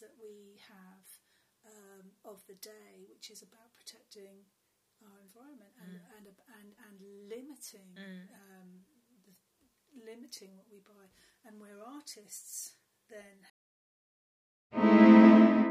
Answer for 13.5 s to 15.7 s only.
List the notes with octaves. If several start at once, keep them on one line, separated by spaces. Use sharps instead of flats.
G#3 A3 C4 D#4 E4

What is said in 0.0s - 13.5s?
that we have um, of the day, which is about protecting our environment and and, and and limiting um, the, limiting what we buy. And where artists then